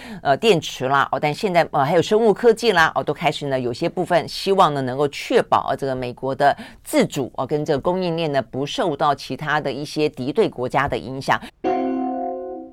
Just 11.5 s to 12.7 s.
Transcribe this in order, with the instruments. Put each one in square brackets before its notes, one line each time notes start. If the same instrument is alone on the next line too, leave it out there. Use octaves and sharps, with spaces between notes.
[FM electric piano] C4 E4 F#4 C5 F5 F#5